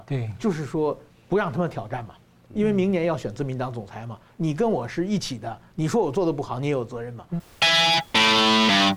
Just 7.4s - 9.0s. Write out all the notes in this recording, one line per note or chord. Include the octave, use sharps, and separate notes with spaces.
E5 G#5
A2
G2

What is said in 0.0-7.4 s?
对，就是说不让他们挑战嘛。因为明年要选自民党总裁嘛，你跟我是一起的，你说我做的不好，你也有责任嘛。